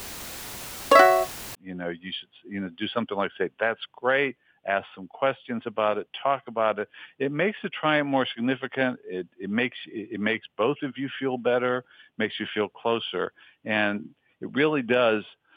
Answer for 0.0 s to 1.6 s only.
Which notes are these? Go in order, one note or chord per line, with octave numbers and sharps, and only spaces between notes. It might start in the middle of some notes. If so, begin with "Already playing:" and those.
F#4 C#5 E5